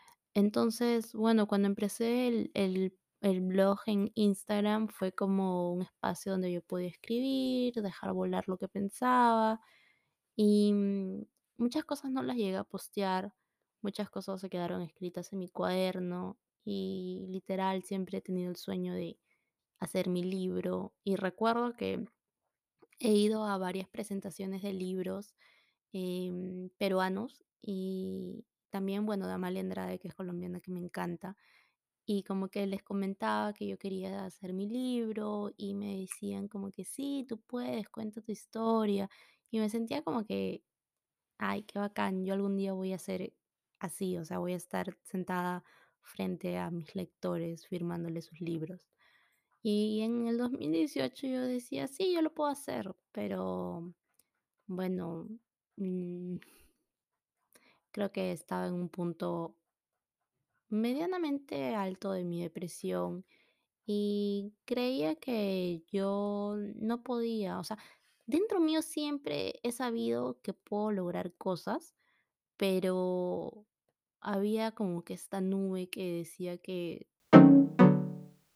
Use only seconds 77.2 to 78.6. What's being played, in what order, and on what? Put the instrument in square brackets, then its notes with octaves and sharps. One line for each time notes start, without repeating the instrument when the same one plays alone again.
[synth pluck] D#3 F#3 A3 C4 D#4 [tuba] C#4
[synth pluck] D3 F#3 B3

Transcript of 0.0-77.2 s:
Entonces, bueno, cuando empecé el, el, blog en Instagram fue como un espacio donde yo podía escribir, dejar volar lo que pensaba y mm, muchas cosas no las llegué a postear, muchas cosas se quedaron escritas en mi cuaderno y literal siempre he tenido el sueño de hacer mi libro y recuerdo que he ido a varias presentaciones de libros em, peruanos y también, bueno, de Amalia Andrade, que es colombiana, que me encanta. Y como que les comentaba que yo quería hacer mi libro y me decían como que sí, tú puedes, cuenta tu historia. Y me sentía como que, ay, qué bacán, yo algún día voy a ser así, o sea, voy a estar sentada frente a mis lectores firmándoles sus libros. Y en el 2018 yo decía, sí, yo lo puedo hacer, pero bueno, mm, creo que estaba en un punto medianamente alto de mi depresión y creía que yo no podía, o sea, dentro mío siempre he sabido que puedo lograr cosas, pero había como que esta nube que decía que